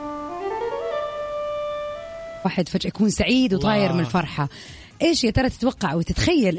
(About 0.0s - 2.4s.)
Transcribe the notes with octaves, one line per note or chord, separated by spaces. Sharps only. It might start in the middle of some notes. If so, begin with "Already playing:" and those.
Already playing: D4
F4
G4
A4
A#4
C#5
E5
D5
D5
E5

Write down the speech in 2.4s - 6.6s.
أحد فجأة يكون سعيد وطاير. من الفرحة إيش يا ترى تتوقع أو تتخيل